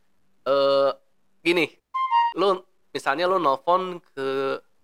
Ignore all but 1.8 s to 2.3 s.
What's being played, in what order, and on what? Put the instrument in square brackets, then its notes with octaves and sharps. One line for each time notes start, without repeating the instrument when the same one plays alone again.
[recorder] C6
A#5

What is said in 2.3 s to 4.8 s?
Lu misalnya lu nelfon ke